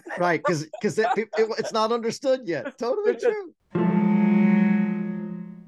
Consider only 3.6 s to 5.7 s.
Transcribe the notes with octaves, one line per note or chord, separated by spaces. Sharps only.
F3 F#3 G#3 A3